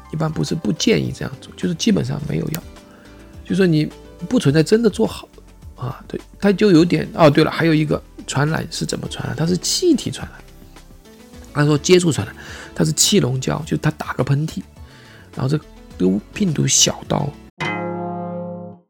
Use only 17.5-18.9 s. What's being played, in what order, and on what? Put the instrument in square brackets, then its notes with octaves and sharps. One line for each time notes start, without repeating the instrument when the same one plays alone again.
[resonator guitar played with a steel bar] E2 G#2 [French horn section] F3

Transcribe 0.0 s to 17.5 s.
一般不是不建议这样做，就是基本上没有药。就说你不存在真的做好啊，对，它就有点哦。对了，还有一个传染是怎么传染？它是气体传染。他说接触传染，它是气溶胶，就是他打个喷嚏，然后这个病毒小到